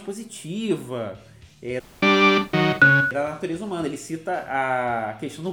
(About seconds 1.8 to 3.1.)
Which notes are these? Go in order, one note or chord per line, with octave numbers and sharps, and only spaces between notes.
G3 D4
D#3 F#3
C#3 F#6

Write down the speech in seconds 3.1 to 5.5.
da natureza humana. Ele cita a questão do